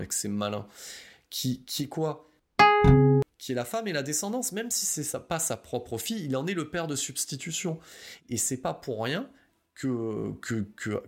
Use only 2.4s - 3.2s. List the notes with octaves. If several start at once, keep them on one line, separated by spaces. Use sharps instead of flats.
G#4
C#3 C4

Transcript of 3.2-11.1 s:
Qui est la femme et la descendance, même si c'est pas sa propre fille, il en est le père de substitution. Et c'est pas pour rien que,